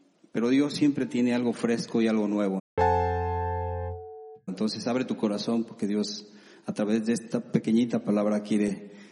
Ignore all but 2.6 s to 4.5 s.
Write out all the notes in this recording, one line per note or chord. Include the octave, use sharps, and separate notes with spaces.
F2 A4 C5 F#5 G#5 A5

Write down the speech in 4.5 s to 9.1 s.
Entonces abre tu corazón porque Dios a través de esta pequeñita palabra quiere